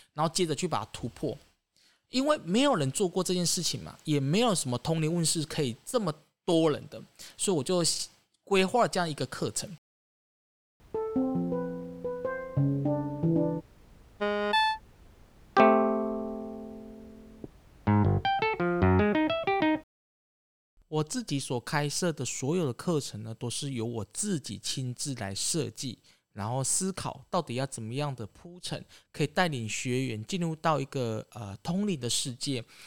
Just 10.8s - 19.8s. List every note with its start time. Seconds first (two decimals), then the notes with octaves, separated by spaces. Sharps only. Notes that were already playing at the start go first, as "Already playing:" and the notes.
10.95 A4
11.16 C4
11.35 F3
11.52 B4
12.04 B4
12.25 C5
12.57 C#3
12.85 D4
13.23 E3
13.36 D4
14.21 G#3
14.53 A5
15.57 A3 C4 G4
17.87 G#2
18.05 G1
18.25 G5
18.42 A4
18.60 F3
18.82 F#2
18.99 G#3
19.15 D#4
19.30 E5
19.47 G4
19.62 D#4